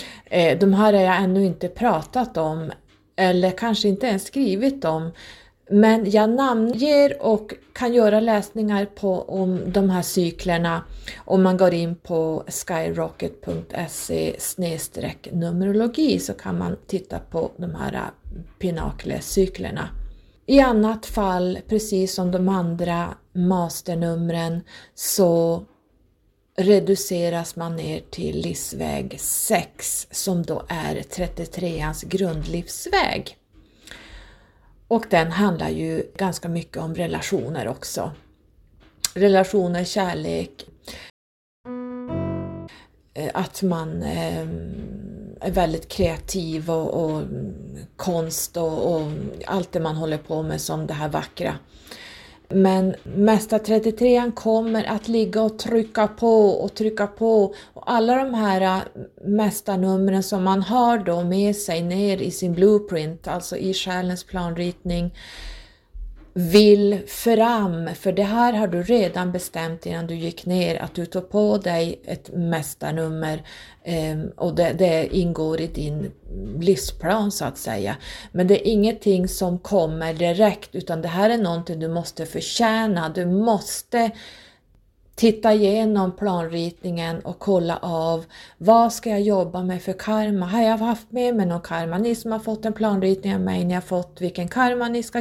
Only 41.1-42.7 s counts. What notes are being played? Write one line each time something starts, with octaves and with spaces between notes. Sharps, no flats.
B3
F#1 E4